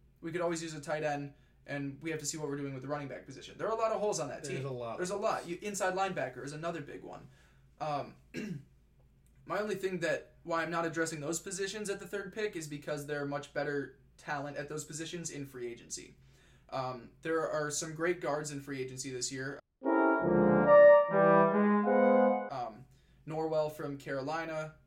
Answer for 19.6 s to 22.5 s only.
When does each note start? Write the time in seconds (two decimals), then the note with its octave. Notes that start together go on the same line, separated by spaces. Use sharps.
19.83 C4 C#4 E4 G4 A4 A#4
20.22 C#2 D3 F3 G#3 A#3
20.65 D5 A#5
21.10 E3 G3
21.52 G#3
21.84 G#3 B3 G#4 C5 F5 F#5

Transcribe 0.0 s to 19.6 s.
we could always use a tight end, and we have to see what we're doing with the running back position. There are a lot of holes on that There's team. a lot. There's a lot. You, inside linebacker is another big one. Um, my only thing that why I'm not addressing those positions at the third pick is because they're much better talent at those positions in free agency. Um, there are some great guards in free agency this year.